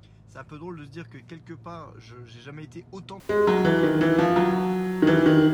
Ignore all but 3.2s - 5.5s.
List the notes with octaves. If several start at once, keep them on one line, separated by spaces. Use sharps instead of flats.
G#3
F#3
E3
D#3
E3
F3
F#3
D#3
E3
D#3